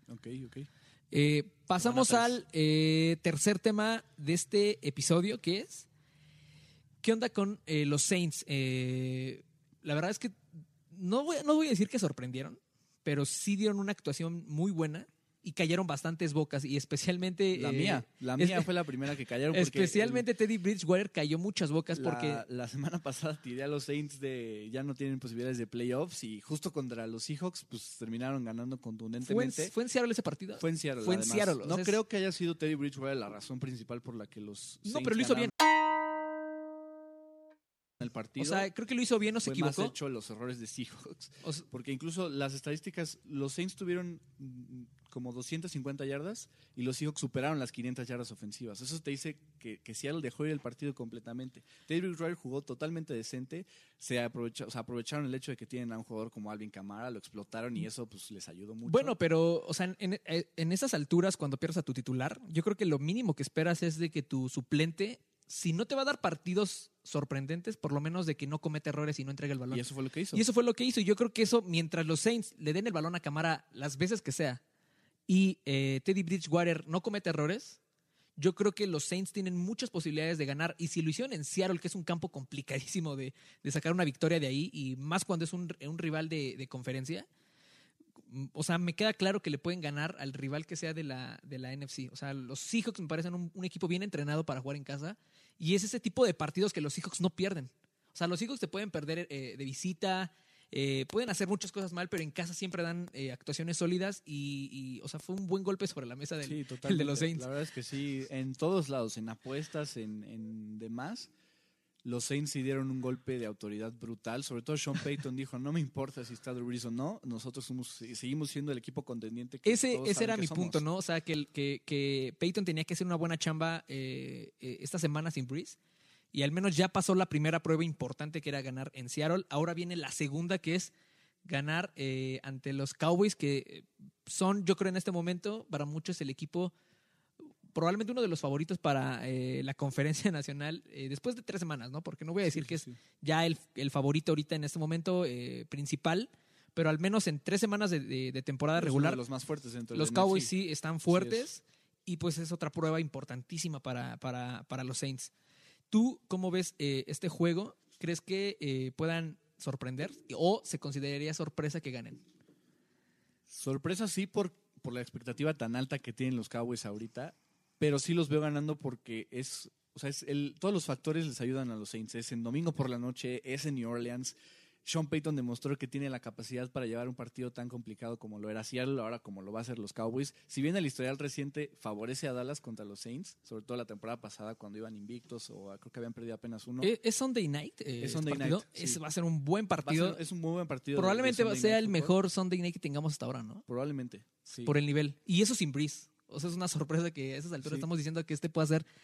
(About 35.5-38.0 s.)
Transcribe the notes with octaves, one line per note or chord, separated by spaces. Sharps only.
D#4 A#5 B5